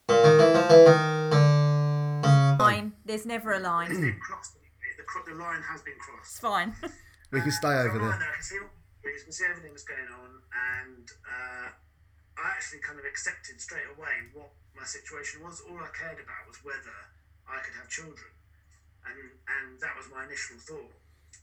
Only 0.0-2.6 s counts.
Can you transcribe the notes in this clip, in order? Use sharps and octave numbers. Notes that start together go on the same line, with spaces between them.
A#2
D#3
E3
F3
E3
D#3
D3
C#3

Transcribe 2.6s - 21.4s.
line. There's never a It's line. been crossed. The, cro- the line has been crossed. It's fine. We can stay Uh, over so I'm there. I can see, all- can see everything that's going on, and uh, I actually kind of accepted straight away what my situation was. All I cared about was whether I could have children, and and that was my initial thought.